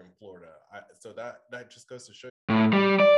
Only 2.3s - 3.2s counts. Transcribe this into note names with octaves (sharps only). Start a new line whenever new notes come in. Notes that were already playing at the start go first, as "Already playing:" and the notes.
A2
G3
D5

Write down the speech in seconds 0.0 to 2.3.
in Florida. I, so that that just goes to show